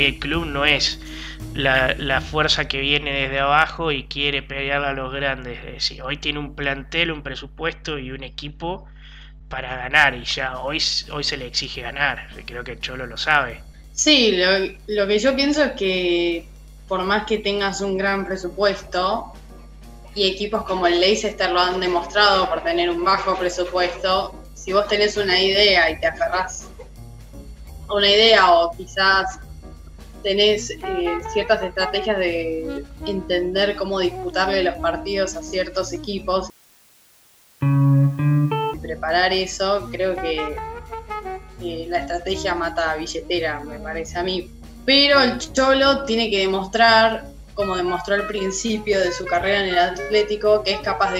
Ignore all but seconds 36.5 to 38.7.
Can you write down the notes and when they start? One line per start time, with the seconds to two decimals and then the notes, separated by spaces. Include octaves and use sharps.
37.62 C#3
38.19 D3
38.51 A4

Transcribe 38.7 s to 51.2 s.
y preparar eso, creo que eh, la estrategia mata billetera, me parece a mí. Pero el Cholo tiene que demostrar, como demostró al principio de su carrera en el Atlético, que es capaz de